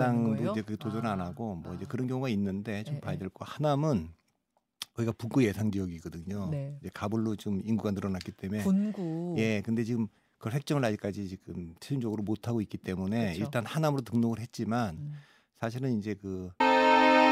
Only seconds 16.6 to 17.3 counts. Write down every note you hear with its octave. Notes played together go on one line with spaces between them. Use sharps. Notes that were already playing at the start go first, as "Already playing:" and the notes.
Already playing: C4 D#4 A4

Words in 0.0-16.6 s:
야당도 거예요? 이제 그 도전 안 아. 하고 뭐 이제 아. 그런 경우가 있는데 좀 예, 봐야 예. 될 거. 하나는 거기가 북구 예상 지역이거든요. 네. 이제 가불로 좀 인구가 늘어났기 때문에 군구. 예, 근데 지금 그걸 획정을 아직까지 지금 최종적으로 못 하고 있기 때문에 그렇죠. 일단 하남으로 등록을 했지만 음. 사실은 이제 그